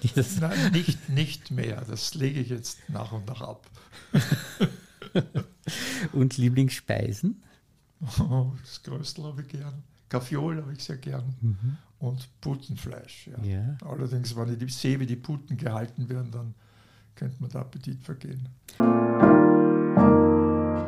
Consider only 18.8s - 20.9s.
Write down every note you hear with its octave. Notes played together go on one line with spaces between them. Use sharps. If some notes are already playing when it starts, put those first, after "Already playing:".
Already playing: A#2 A3 C4 F4
D#3 G3 A#3 F4
F2 D#3 A#3